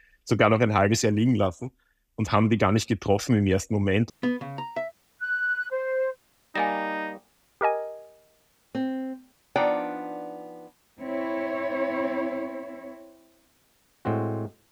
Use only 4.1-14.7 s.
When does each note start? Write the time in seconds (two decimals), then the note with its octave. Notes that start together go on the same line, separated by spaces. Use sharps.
4.23 B3
4.41 C#3
4.58 A#5
4.76 E5
5.20 F#6
5.71 C5
6.55 G3 A#3 D#4 G#5 A6 A#6
7.61 G4 A#4 D#5 G#5
8.75 C4
9.56 F3 B3 D4 D#4 D5 G5
10.99 C4 E4 C#5
14.05 A2 G#3 C4 F#4